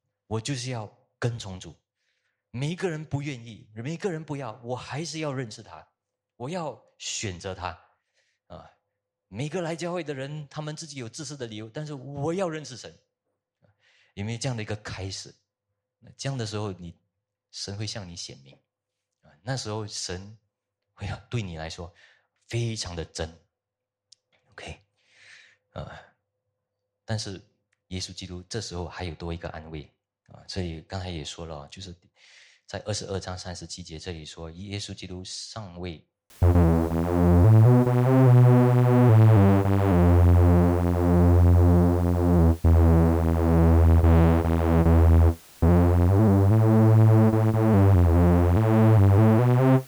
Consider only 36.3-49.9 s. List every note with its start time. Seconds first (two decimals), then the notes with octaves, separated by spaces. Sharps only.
36.42 F2
36.55 F2
36.63 E2
36.91 E2
37.04 F2
37.44 A2
37.66 B2
37.86 B2
38.06 C3
38.27 B2
39.09 A2
39.37 G2
39.65 G2
39.92 F2
42.38 E2
42.64 E2
44.03 E2
44.45 E2
44.85 E2
45.62 E2
45.68 F2
46.09 G2
46.19 A2
46.28 G2
46.51 A2
47.33 A2
47.54 A2
47.74 G2
47.95 F2
48.07 E2
48.15 F2
48.56 A2
48.98 G2
49.18 A2
49.39 B2
49.59 C3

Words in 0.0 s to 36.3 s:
我就是要跟从主。每一个人不愿意，每一个人不要，我还是要认识他，我要选择他，啊！每个来教会的人，他们自己有自私的理由，但是我要认识神，有没有这样的一个开始？那这样的时候，你神会向你显明，啊，那时候神会对你来说非常的真，OK，呃，但是耶稣基督这时候还有多一个安慰。啊，这里刚才也说了，就是在二十二章三十七节这里说，耶稣基督尚未，